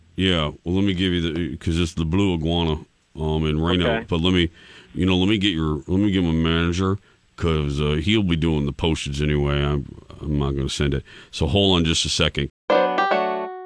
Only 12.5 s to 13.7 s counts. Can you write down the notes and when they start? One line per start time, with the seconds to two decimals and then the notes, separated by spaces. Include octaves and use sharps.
12.70 F#3 B3 D4 C5
12.98 G4
13.11 F#3 A3 D4 F#4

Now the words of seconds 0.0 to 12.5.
yeah. Well, let me give you the because it's the blue iguana um in Reno. Okay. But let me, you know, let me get your let me get my manager because uh, he'll be doing the postage anyway. I'm I'm not going to send it. So hold on just a second.